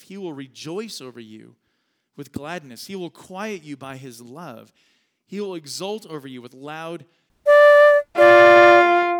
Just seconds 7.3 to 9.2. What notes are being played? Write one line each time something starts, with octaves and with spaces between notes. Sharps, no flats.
D5
F4 D5